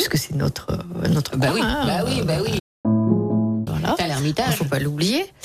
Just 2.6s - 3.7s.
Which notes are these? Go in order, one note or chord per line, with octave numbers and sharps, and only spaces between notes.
A2
F3 G#3
A2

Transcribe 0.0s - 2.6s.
puisque c'est notre, euh, notre Bah coin, oui, hein, bah oui, bah oui.